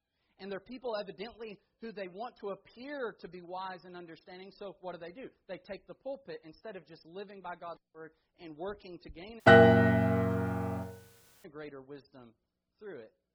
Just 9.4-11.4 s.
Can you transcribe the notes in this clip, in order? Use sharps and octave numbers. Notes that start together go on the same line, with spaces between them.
F#2 A#2 E5 G5 F#6 A#6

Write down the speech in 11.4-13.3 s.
a greater wisdom through it.